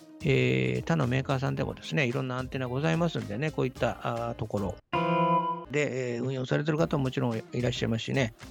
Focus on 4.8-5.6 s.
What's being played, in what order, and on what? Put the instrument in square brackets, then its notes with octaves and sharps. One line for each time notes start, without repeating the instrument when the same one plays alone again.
[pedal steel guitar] E3 F3 F4 [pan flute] B5